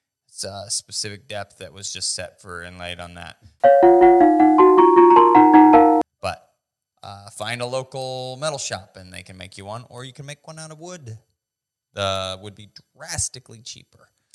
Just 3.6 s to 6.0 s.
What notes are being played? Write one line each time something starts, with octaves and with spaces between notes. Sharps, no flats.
C#5 F5
F4 F#5
F4 F#5
D#4 F5
D#4 F#5
F#4 A5 C6
F4 A#5 C#6
F4 A#5 C#6
A#5
A#4 A5 C6
D#4 F#5 A#5
D#4 F#5 A#5
A#4 F5 A5